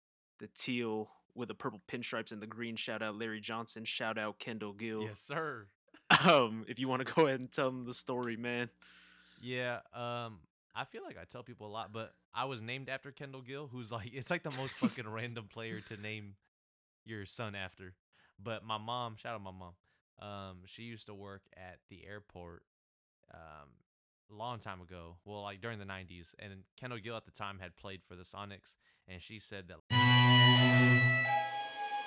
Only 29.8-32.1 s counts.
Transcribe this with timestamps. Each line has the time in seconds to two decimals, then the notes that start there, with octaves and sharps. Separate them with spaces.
29.91 B2 B5
30.59 E5
31.28 G#5